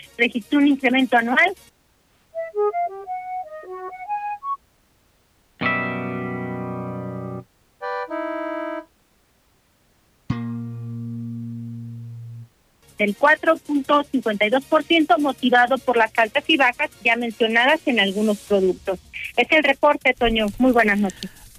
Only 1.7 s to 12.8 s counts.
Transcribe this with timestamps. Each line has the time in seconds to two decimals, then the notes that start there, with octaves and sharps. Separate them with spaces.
2.34 E5
2.54 G#4
2.71 F5
2.89 G4
3.06 F#5
3.44 D#5
3.66 F#4
3.91 F#5
4.07 G#5
4.43 C#6
5.61 F#2 B2 G3 E5
7.82 B4 D5 G5
8.09 D#4 E4
10.30 A#2 A#3